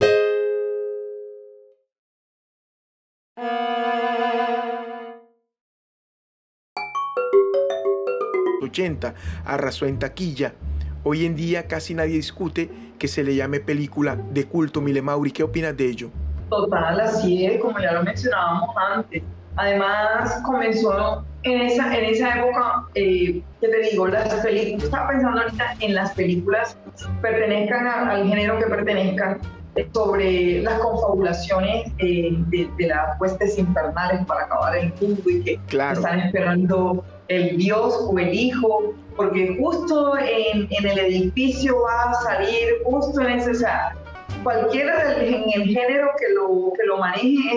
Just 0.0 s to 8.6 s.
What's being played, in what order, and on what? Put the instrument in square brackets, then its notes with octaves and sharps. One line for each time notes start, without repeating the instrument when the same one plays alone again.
[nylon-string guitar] G#4 C5 D#5
[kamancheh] A#3 B3
[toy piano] G#5
C#6
B4
G4
C#5
E5
G4
B4
A4
F#4
F4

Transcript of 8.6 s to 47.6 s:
80, arrasó en taquilla. Hoy en día casi nadie discute que se le llame película de culto. Mile Mauri, ¿qué opinas de ello? Total, así es, como ya lo mencionábamos antes. Además, comenzó en esa, en esa época, eh, ¿qué te digo? Las películas, estaba pensando ahorita en las películas, pertenezcan al género que pertenezcan, sobre las confabulaciones eh, de, las huestes infernales para acabar el mundo y que están esperando el Dios o el Hijo, porque justo en, en, el edificio va a salir, justo en ese, o sea, cualquiera en el género que lo, que lo maneje